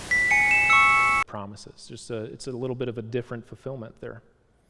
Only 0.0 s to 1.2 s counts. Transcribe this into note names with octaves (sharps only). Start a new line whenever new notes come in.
B6
G#5 C#7
E7
C#6 E6 C#7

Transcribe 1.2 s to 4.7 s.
promises. Just a, it's a little bit of a different fulfillment there.